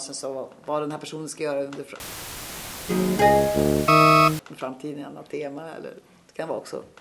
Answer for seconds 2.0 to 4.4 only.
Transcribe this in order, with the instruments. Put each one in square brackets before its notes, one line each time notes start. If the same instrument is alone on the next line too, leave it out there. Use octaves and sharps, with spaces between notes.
[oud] D#2 G#3 [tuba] F#3
[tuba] C#2 [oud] G#4 D#5
[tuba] D2
[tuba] D#3 [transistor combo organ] E5 C#6 D#6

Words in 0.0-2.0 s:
sen så vad den här personen ska göra under